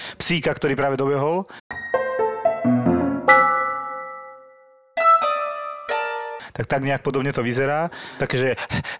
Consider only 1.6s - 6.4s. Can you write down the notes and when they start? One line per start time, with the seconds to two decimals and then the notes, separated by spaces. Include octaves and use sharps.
1.71 A#6
1.94 C5
2.19 A4
2.45 E5
2.64 B2
2.86 F2
3.00 C#4
3.28 C5 G#5 D6 E6 F#6 B6
4.97 E5 E6
5.22 D5 D#6
5.89 A#4 D5 A5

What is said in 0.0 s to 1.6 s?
psíka, ktorý práve dobehol,